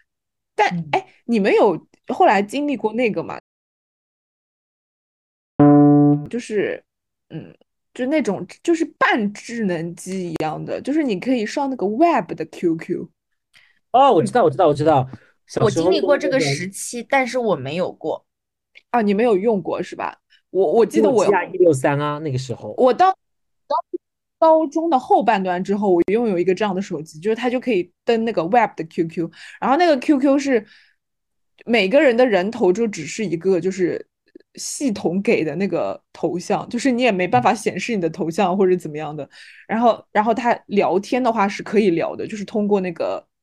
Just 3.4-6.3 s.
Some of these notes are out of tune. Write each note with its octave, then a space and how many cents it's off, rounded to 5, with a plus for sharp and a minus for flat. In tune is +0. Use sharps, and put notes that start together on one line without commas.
D3 -15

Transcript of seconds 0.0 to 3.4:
但哎，你们有后来经历过那个吗？